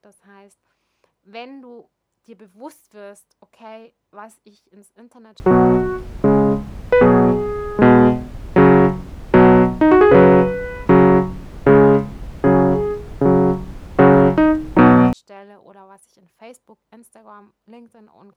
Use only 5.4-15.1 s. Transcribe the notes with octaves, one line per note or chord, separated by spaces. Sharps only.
B2 F#3 F#4
C#3 G#3
B4
B2 F#3 G#4
B2 G#3
C#3 F#3
B2 F#3
D#4
F#4
G#4
C#3 F#3 B4
C#3 F#3
C#3 G#3
C#3 F#3 G#4
C#3 F#3
C#3 F#3 F#4
D#4
B2 F#3 D#4